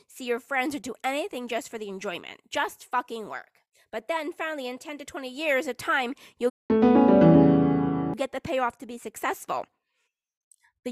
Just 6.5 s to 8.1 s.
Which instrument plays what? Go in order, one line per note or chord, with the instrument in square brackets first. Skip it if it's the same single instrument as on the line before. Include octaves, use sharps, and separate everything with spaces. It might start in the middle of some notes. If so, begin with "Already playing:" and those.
[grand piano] A3
B3
C#4
G3
E3
C#3